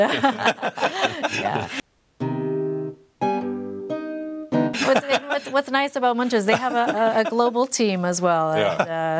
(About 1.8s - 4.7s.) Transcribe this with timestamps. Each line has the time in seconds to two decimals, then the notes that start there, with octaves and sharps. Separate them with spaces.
2.20 C3 D#3
3.21 G3 B3 G#5
3.41 G2
3.90 D#4 D#5
4.52 D3 E3 G3 B3 D4 D#4